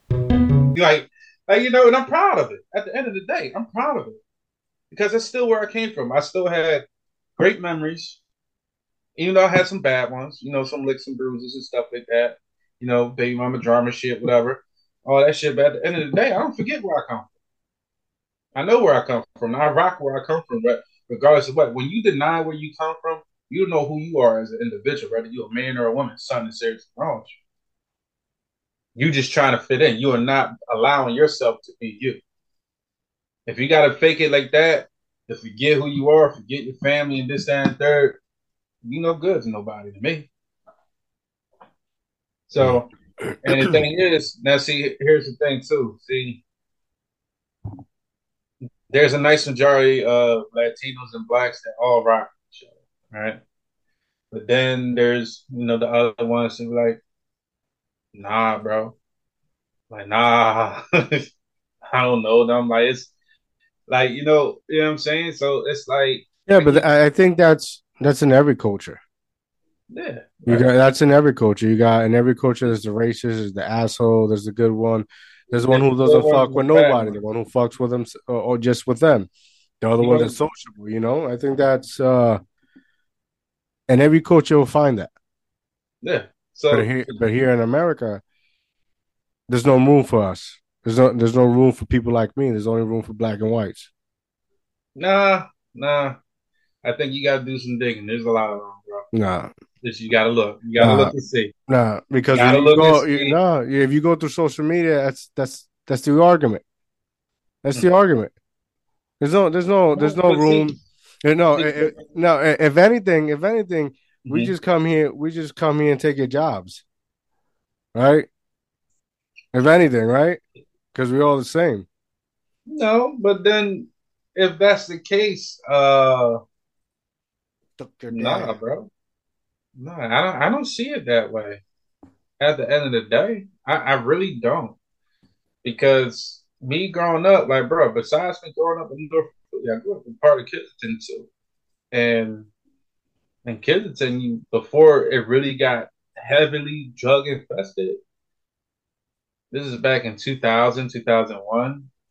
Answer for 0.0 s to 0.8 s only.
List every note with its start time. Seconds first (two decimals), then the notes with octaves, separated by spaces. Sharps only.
0.10 B2
0.30 E2 B3
0.49 C#3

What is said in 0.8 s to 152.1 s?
Like, like, you know, and I'm proud of it. At the end of the day, I'm proud of it. Because that's still where I came from. I still had great memories. Even though I had some bad ones, you know, some licks and bruises and stuff like that. You know, baby mama drama shit, whatever. All that shit. But at the end of the day, I don't forget where I come from. I know where I come from. I rock where I come from, but regardless of what, when you deny where you come from, you know who you are as an individual, whether you're a man or a woman. Something seriously wrong you. You just trying to fit in. You are not allowing yourself to be you. If you gotta fake it like that, to forget who you are, forget your family and this, that, and third, you no good to nobody to me. So, and the thing is, now see, here's the thing too. See, there's a nice majority of Latinos and blacks that all rock right? But then there's you know the other ones who like, nah, bro, like nah, I don't know them. Like it's like you know, you know what I'm saying. So it's like, yeah, but I think that's that's in every culture. Yeah, you got that's in every culture. You got in every culture. There's the racist, there's the asshole, there's the good one. There's the one who doesn't fuck with nobody. The one who fucks with them or, or just with them. The other one that's sociable. You know, I think that's uh, and every culture will find that. Yeah. So, but here, but here in America, there's no room for us. There's no, there's no room for people like me. There's only room for black and whites. Nah, nah. I think you got to do some digging. There's a lot of them, bro. Nah. Just you got to look. You got to nah. look and see. Nah, because you, you go, you, nah, if you go through social media, that's that's that's the argument. That's the hmm. argument. There's no, there's no, there's hmm. no room. See, no, it, no. If anything, if anything, mm-hmm. we just come here. We just come here and take your jobs, right? If anything, right? Because we're all the same. No, but then if that's the case, uh, nah, bro. No, I don't. I don't see it that way. At the end of the day, I, I really don't. Because me growing up, like, bro, besides me growing up in North Philly, I grew up in part of Kensington too, and in Kensington, before it really got heavily drug infested, this is back in 2000, 2001.